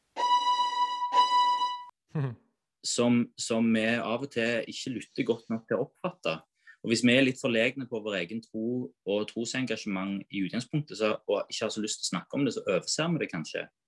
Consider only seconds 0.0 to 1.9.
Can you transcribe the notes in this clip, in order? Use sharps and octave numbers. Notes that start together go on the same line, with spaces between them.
B5
B5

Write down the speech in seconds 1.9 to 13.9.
mm. som, som vi av og til ikke lytter godt nok til å oppfatte. Og Hvis vi er litt forlegne på vår egen tro og trosengasjement i utgangspunktet, så, og ikke har så lyst til å snakke om det, så overser vi det kanskje.